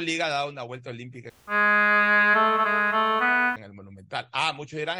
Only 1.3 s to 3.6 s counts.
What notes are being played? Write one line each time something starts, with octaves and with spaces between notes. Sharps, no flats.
G#3
A3
A3
G#3
A3
B3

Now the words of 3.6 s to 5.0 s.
en el Monumental? Ah, muchos dirán,